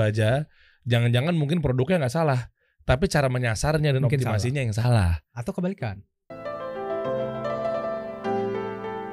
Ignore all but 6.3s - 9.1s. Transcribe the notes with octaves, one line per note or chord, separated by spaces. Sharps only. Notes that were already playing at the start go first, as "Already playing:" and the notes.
Already playing: A2 E3 C4 E5
D5
C5
G4
E4
C2 C3 A3 C4 C5
E4
E4
D5
E5
E5
D5
E5
A2 G3 C4 G4
A4
A4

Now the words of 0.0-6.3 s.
aja. Jangan-jangan mungkin produknya nggak salah, tapi cara menyasarnya dan Mungkin optimasinya yang salah. Atau kebalikan.